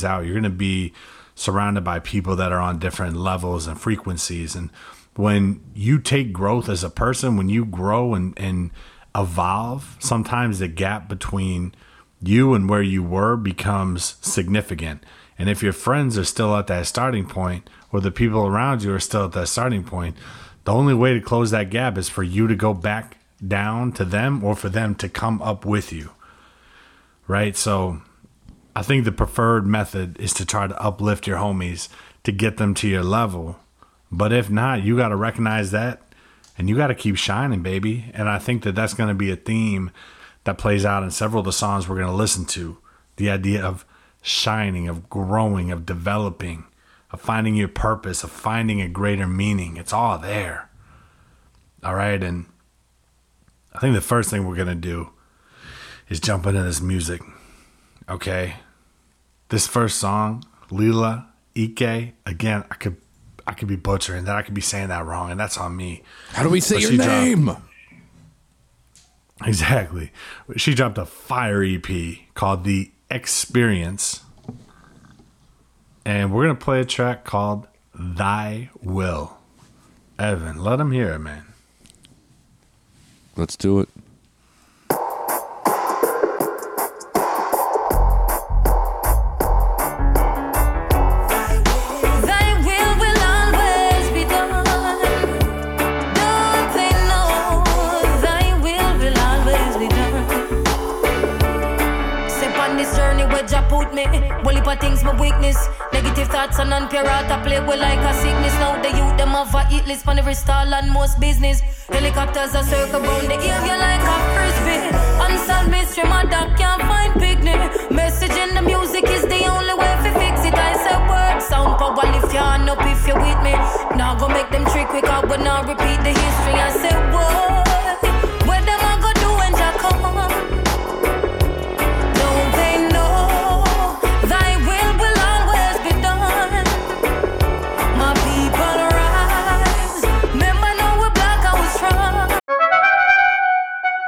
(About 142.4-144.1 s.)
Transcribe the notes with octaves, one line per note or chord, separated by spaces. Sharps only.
C#5
E5
F#5
G5
F#5
G5
F#5
F#5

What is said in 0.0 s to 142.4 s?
out, you're going to be surrounded by people that are on different levels and frequencies. And when you take growth as a person, when you grow and, and evolve, sometimes the gap between you and where you were becomes significant. And if your friends are still at that starting point, or the people around you are still at that starting point, the only way to close that gap is for you to go back down to them or for them to come up with you. Right? So I think the preferred method is to try to uplift your homies to get them to your level. But if not, you got to recognize that and you got to keep shining, baby. And I think that that's going to be a theme that plays out in several of the songs we're going to listen to. The idea of shining, of growing, of developing, of finding your purpose, of finding a greater meaning. It's all there. All right. And I think the first thing we're going to do is jump into this music. Okay. This first song, Lila Ike, again, I could. I could be butchering that. I could be saying that wrong, and that's on me. How do we say But your she dropped- name? Exactly. She dropped a fire EP called The Experience. And we're going to play a track called Thy Will. Evan, let him hear it, man. Let's do it. Weakness. Negative thoughts and I play with like a sickness. Now the youth them have a hit list on every stall and most business. Helicopters are circle round the area like a frisbee. Unsolved mystery, my dog can't find picnic. Message in the music is the only way to fix it. I say word sound power lift your hand up if you're with me. Now go make them trick quick out, but now repeat the history. I say what? Where them I go do when Jah come?